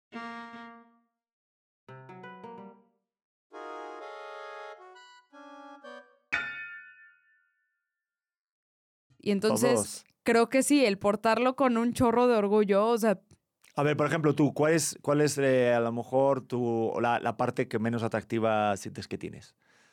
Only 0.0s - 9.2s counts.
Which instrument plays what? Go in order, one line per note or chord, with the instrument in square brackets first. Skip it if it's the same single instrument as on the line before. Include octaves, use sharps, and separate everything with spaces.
[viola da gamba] A#3
[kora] C3
F#3
B4
A#3
G3
[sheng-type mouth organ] D#4 F4 F#4 G#4 A#4 G#5
G#4 A4 C#5 D#5 F5 G#5
F#4
B5 F#6
C#4 D4 G#5
B3 C#5 D5 G6
[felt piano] F6 F#6 A6 C#7 D#7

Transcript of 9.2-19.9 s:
Y entonces creo que sí, el portarlo con un chorro de orgullo, o sea... A ver, por ejemplo, tú, ¿cuál es, cuál es eh, a lo mejor tu, la, parte que menos atractiva sientes que tienes?